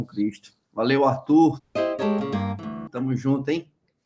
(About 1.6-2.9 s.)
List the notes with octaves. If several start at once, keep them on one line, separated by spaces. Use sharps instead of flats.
E4 G4 C5 D#5
G#3 G4 A4 A#4 C#5 D#5
A#2 C#3
G2 A#3
D2 E3